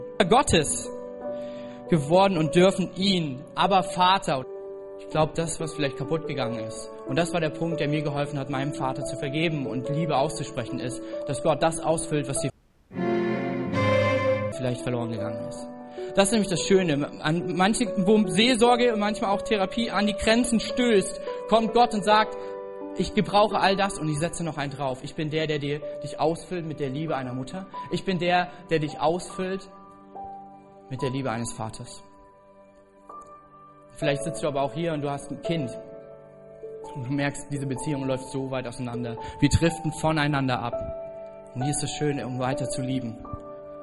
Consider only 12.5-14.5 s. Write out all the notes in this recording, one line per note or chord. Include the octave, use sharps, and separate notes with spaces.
C3 F#3 A3 F4
G#2 B2 C#4 C5 D5